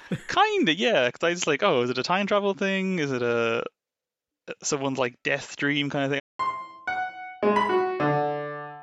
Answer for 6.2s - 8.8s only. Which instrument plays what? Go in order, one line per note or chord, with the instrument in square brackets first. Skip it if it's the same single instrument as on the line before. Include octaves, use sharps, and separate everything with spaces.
[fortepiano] C6
F#5
G#3
B5
F#4
D3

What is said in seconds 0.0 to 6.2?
Kinda, yeah. Because I was like, oh, is it a time travel thing? Is it a someone's like death dream kind of thing?